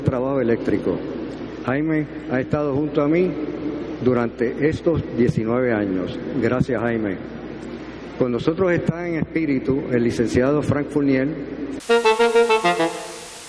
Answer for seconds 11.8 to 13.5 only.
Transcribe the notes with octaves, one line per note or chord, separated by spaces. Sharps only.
A#3 A#4
A3 A4
A#3 A#4
A#3 A#4
A3 A4
F3 F4
E3